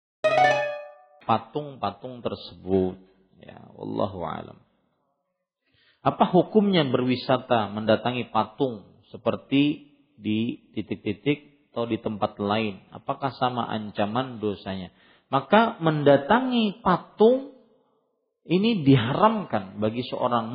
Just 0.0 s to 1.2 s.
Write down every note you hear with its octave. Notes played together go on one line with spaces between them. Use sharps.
D#5
E5
F#5
D5
G#5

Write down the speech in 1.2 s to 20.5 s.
patung-patung tersebut. Ya, wallahu alam. Apa hukumnya berwisata mendatangi patung seperti di titik-titik atau di tempat lain? Apakah sama ancaman dosanya? Maka mendatangi patung ini diharamkan bagi seorang